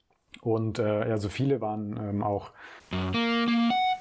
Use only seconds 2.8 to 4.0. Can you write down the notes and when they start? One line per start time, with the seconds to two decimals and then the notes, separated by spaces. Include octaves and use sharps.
2.92 F#2
3.14 A#3
3.48 A#3
3.70 F#5